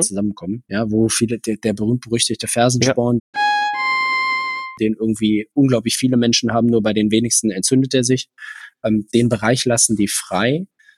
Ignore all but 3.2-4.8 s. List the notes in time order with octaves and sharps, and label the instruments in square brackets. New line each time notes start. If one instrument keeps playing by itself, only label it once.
[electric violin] G#5
C6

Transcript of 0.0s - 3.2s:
zusammenkommen, ja, wo viele, der, der berühmt-berüchtigte Fersensporn, ja.